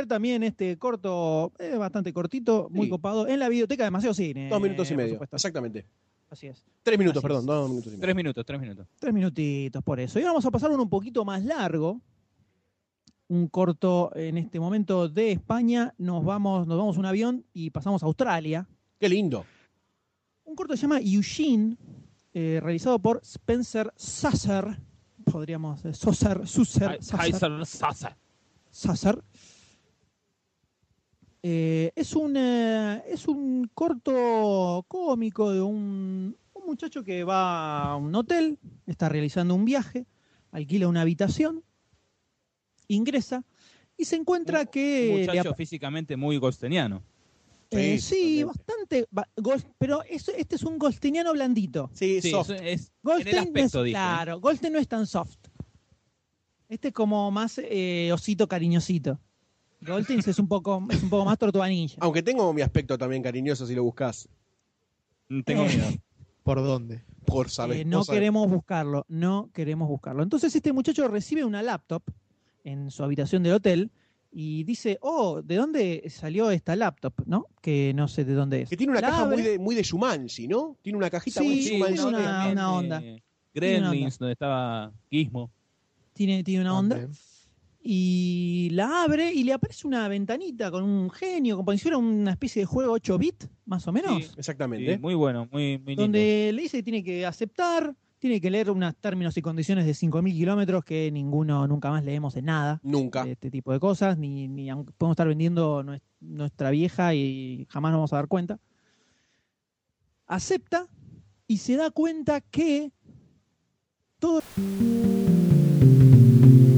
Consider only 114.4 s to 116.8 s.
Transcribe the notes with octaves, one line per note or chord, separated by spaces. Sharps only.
G3
A#3
G3
F3
D3
C3
C3
A#2
C3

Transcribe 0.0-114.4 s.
también este corto, eh, bastante cortito, muy Sí. copado, en la videoteca de Demasiado Cine. Dos minutos y por medio, supuesto. exactamente. Así es. Tres minutos, Así perdón, es. dos minutos y medio. Tres minutos, tres minutos. Tres minutitos por eso. Y vamos a pasar uno un poquito más largo. Un corto en este momento de España. Nos vamos, nos vamos a un avión y pasamos a Australia. Qué lindo. Un corto que se llama Eugene, eh, realizado por Spencer Sasser. Podríamos. eh, Sasser, Susser, Sasser. Sasa. Sasser. Eh, es, un, eh, es un corto cómico de un, un muchacho que va a un hotel, está realizando un viaje, alquila una habitación, ingresa y se encuentra que... Un le muchacho físicamente muy golsteniano. Eh, Sí, bastante, pero es- este es un golsteniano blandito. Sí, Sí, soft. es, es- en Goldstein el aspecto, no es, dije. claro, Goldstein no es tan soft. Este es como más eh, osito cariñosito. Goldstein es un poco, es un poco más tortuganilla. Aunque tengo mi aspecto también cariñoso si lo buscas. Mm, Tengo Eh, miedo. ¿Por dónde? Por saber. Eh, no queremos buscarlo, no queremos buscarlo. Entonces este muchacho recibe una laptop en su habitación del hotel y dice, oh, ¿de dónde salió esta laptop? ¿No? Que no sé de dónde es. Que tiene una La caja abre, muy de, muy de Shumanji, ¿no? Tiene una cajita Sí, muy de tiene una- onda. eh, Tiene una Gremlins, donde estaba Gizmo. tiene, tiene una onda. Y la abre y le aparece una ventanita con un genio, como si fuera una especie de juego 8 bit, más o menos, Sí. Exactamente. Sí, muy bueno, muy, muy lindo. donde le dice que tiene que aceptar, tiene que leer unos términos y condiciones de 5.000 kilómetros que ninguno nunca más leemos en nada. Nunca. de este tipo de cosas, ni, ni aunque podemos estar vendiendo nues- nuestra vieja y jamás nos vamos a dar cuenta. Acepta y se da cuenta que todo